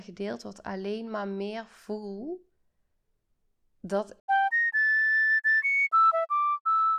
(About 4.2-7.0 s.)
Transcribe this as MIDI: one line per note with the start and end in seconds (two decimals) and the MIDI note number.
4.29 4.48 79
4.52 4.69 94
4.73 5.38 93
5.44 5.62 93
5.64 5.86 97
5.93 6.13 88
6.13 6.24 76
6.30 6.54 86
6.66 6.96 88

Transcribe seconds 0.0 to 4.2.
gedeeld wordt, alleen maar meer voel dat